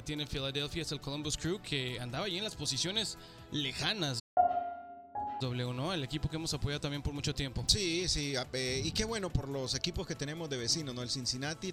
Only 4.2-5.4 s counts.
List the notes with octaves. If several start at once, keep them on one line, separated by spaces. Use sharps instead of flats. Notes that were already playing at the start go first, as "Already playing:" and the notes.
F5
G#5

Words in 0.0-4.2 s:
tiene Philadelphia, es el Columbus Crew, que andaba ahí en las posiciones lejanas,